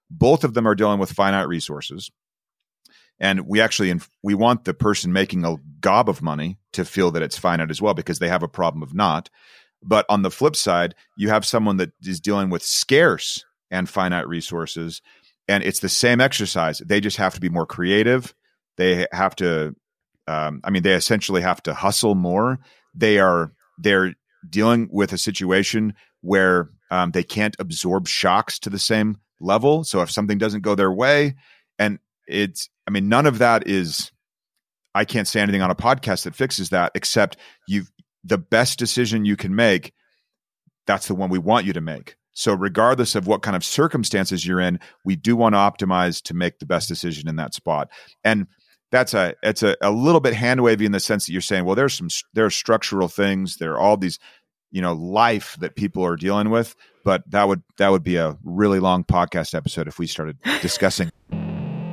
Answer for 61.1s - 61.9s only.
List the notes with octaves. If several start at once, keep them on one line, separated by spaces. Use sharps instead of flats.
F#2 E3 G#3
C#3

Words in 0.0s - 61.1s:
Both of them are dealing with finite resources, and we actually we want the person making a gob of money to feel that it's finite as well because they have a problem of not. But on the flip side, you have someone that is dealing with scarce and finite resources and it's the same exercise. They just have to be more creative. They have to, um, I mean, they essentially have to hustle more. They are they're dealing with a situation where um, they can't absorb shocks to the same level. So if something doesn't go their way, it's I mean none of that is I can't say anything on a podcast that fixes that except you the best decision you can make that's the one we want you to make. So regardless of what kind of circumstances you're in, we do want to optimize to make the best decision in that spot. And that's a it's a, a little bit hand wavy in the sense that you're saying, well, there's some there are structural things, there are all these, you know, life that people are dealing with. But that would that would be a really long podcast episode if we started discussing